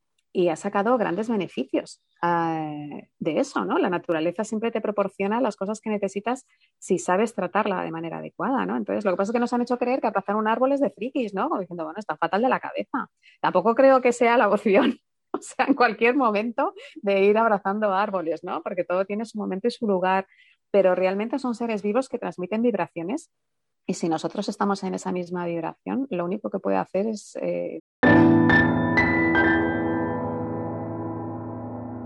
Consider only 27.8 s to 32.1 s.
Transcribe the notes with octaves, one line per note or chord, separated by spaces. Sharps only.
A2 E3 B3 D4 A6
A6
B6
G6
A6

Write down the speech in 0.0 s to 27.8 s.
y ha sacado grandes beneficios eh, de eso, ¿no? La naturaleza siempre te proporciona las cosas que necesitas si sabes tratarla de manera adecuada, ¿no? Entonces, lo que pasa es que nos han hecho creer que abrazar un árbol es de frikis, ¿no? Como diciendo, bueno, está fatal de la cabeza. Tampoco creo que sea la opción, o sea, en cualquier momento de ir abrazando árboles, ¿no? Porque todo tiene su momento y su lugar, pero realmente son seres vivos que transmiten vibraciones y si nosotros estamos en esa misma vibración, lo único que puede hacer es eh,